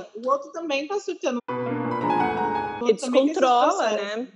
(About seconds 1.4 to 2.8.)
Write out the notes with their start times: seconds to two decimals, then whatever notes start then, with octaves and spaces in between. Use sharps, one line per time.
1.48 B2 B4
1.66 A#3 D4
1.84 A#2
1.91 B5
2.01 F3 G#3 B3 D4 A#5
2.10 G#5
2.20 D2 F#5
2.37 D3 G#3 A#5
2.55 G#2 G#5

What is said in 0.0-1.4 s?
O outro também tá surtando.